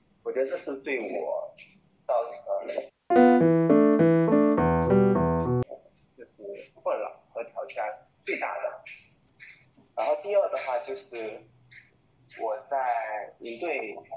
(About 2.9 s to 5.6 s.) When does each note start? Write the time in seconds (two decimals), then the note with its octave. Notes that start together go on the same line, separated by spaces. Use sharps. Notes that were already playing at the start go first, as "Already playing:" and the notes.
3.10 F4
3.16 B3
3.40 E3
3.69 A3 D4
3.99 E3
4.28 A3 D4
4.58 E2
4.86 B2 G3
5.15 E2
5.45 B2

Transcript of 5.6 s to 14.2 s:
就是困扰和挑战最大的。然后第二的话就是我在营队